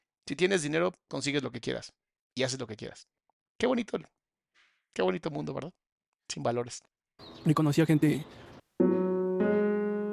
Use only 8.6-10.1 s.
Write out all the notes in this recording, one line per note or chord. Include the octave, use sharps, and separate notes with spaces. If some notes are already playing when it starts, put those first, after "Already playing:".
F#3
G#3